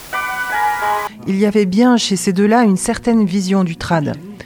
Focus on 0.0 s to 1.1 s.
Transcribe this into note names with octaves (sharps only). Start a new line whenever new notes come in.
F#5 B5 D6
A#4 G#5 B5
G#3 B5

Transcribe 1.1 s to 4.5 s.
il y avait bien chez ces deux-là une certaine vision du trad.